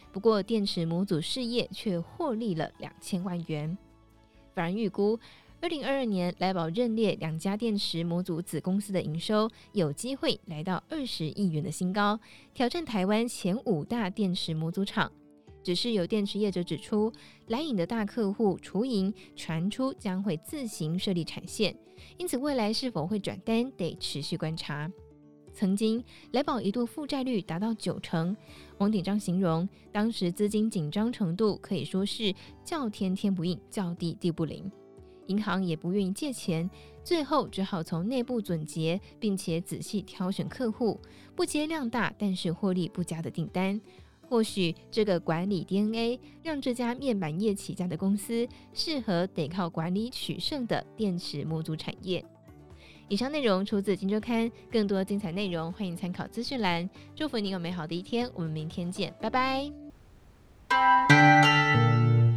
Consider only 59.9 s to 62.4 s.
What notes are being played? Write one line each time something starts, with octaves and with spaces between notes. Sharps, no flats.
C4 B5
D3 C4 D4 G5 B6
A4 F6
A#2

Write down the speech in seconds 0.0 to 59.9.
不过电池模组事业却获利了两千万元。法人预估，二零二二年来宝认列两家电池模组子公司的营收有机会来到二十亿元的新高，挑战台湾前五大电池模组厂。只是有电池业者指出，来颖的大客户除盈传出将会自行设立产线，因此未来是否会转单得持续观察。曾经来宝一度负债率达到九成，王鼎章形容当时资金紧张程度可以说是叫天天不应，叫地地不灵，银行也不愿意借钱，最后只好从内部总结，并且仔细挑选客户，不接量大但是获利不佳的订单。或许这个管理 DNA 让这家面板业起家的公司适合得靠管理取胜的电池模组产业。以上内容出自《金周刊》，更多精彩内容欢迎参考资讯栏。祝福你有美好的一天，我们明天见，拜拜。